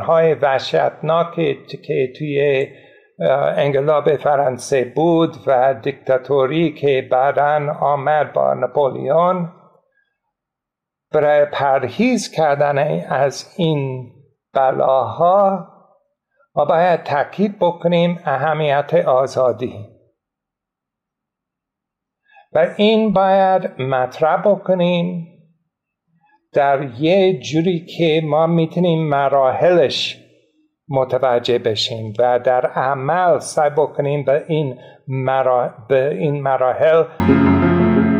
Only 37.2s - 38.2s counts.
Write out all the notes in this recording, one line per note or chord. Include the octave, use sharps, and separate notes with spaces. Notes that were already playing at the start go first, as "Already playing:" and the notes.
Already playing: F#2 F3 A3
C#3
F#2
F3
A3
C#3